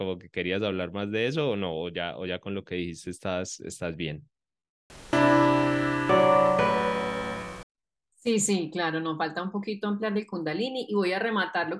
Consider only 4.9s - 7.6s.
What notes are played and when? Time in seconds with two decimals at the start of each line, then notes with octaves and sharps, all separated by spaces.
5.13 C3 D4 E4
6.09 F#3 D5
6.59 A1 B4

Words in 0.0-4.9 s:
como que querías hablar más de eso o no, o ya, o ya con lo que dijiste estás, estás bien.